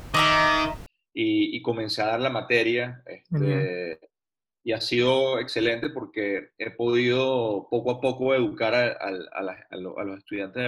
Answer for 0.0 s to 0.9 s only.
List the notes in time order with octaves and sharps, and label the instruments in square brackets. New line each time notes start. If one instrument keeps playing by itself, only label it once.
[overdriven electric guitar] D#3 [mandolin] D#5 E5 A#5 [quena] D6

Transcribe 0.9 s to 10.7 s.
y, comencé a dar la materia. Este, y ha sido excelente porque he podido poco a poco educar a, los estudiantes de